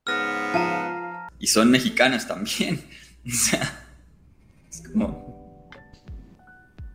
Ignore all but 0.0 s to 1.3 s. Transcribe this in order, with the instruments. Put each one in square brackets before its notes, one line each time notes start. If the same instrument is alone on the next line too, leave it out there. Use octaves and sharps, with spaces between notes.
[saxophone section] G#2 C#3 B3 [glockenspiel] F6 A#6
[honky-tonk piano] F3 F5 D#7 [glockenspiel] A5 A#5